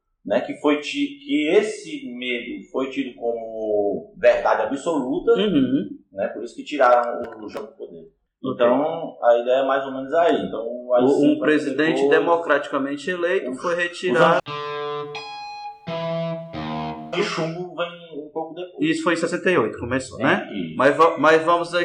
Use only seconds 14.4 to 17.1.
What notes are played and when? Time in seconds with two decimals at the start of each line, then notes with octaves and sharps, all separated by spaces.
14.48 D3
15.16 G#5
15.88 E3
16.54 D#2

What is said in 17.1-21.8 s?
O de chumbo vem um pouco depois. Isso foi em 68, começou, né? Mas, mas vamos aqui.